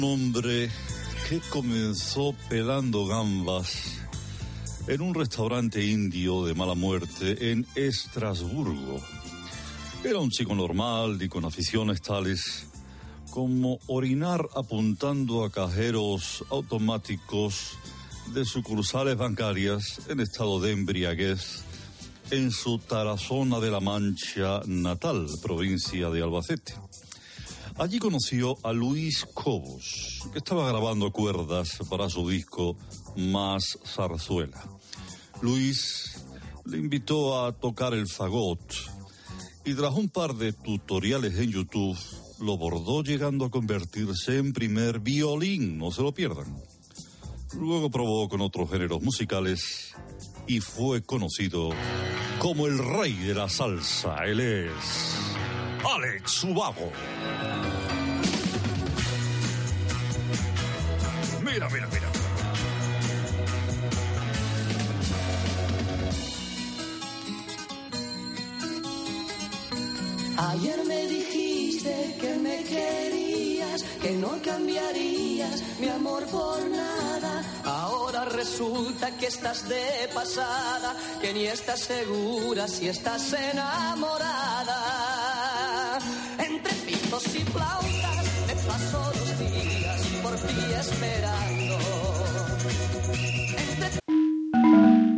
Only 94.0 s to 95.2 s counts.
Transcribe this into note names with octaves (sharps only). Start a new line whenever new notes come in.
D#4
A#3
D#4
G#3
A#3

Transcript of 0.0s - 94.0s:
hombre que comenzó pelando gambas en un restaurante indio de mala muerte en Estrasburgo. Era un chico normal y con aficiones tales como orinar apuntando a cajeros automáticos de sucursales bancarias en estado de embriaguez en su Tarazona de la Mancha natal, provincia de Albacete. Allí conoció a Luis Cobos, que estaba grabando cuerdas para su disco Más Zarzuela. Luis le invitó a tocar el fagot y tras un par de tutoriales en YouTube lo bordó llegando a convertirse en primer violín, no se lo pierdan. Luego probó con otros géneros musicales y fue conocido como el rey de la salsa. Él es Alex Ubago. Mira, mira, mira. Ayer me dijiste que me querías, que no cambiarías mi amor por nada. Ahora resulta que estás de pasada, que ni estás segura si estás enamorada. Entre pitos y flautas me paso los días por ti esperando. Entre